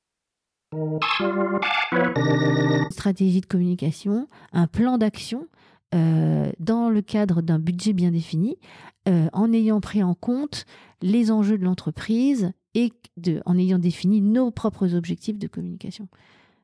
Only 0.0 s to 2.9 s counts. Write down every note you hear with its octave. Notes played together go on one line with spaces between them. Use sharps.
D#3
G#5 A5 C6 C#6 D#6 E6
G3 F4
F5 F#5 G#5 A5 D6
F3 B3 E4 B4 C#5
C3 D#3 D4 A#6